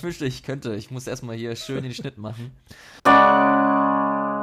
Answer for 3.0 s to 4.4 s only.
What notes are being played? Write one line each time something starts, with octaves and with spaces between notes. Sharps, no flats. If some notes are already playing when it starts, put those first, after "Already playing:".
C#3 G#3 D5 F#5